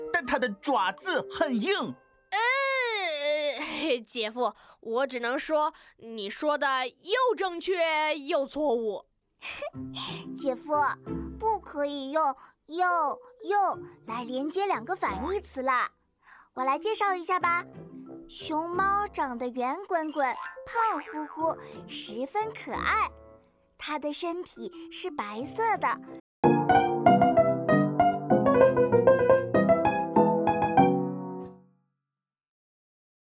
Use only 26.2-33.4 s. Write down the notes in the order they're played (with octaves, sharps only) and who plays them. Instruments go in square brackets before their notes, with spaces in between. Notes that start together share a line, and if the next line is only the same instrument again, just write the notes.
[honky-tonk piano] D3 F3 A#3 G#5
F#5
G5
C3 E3 G3 B3 F5
F5
E5
D3 G3 B3 D#5
F5
C3 F3 G#3 C4 F#5
C#5
B4
C5
B4
A#2 F#3 B3 A#4
C5
B4
C5
E3 G3 C4 D#5
E5
G#5
E3 G#3 B3 A5
G#5
G#5
C#3 F#3 B3 G5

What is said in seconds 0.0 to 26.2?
但它的爪子很硬。呃，姐夫，我只能说你说的又正确又错误。姐夫，不可以用又又来连接两个反义词啦。我来介绍一下吧。熊猫长得圆滚滚、胖乎乎，十分可爱。它的身体是白色的，